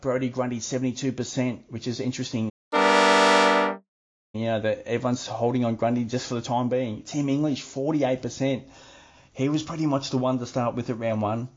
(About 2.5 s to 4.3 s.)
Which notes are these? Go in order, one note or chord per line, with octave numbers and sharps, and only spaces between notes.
G3 B3 D4 A#4 E5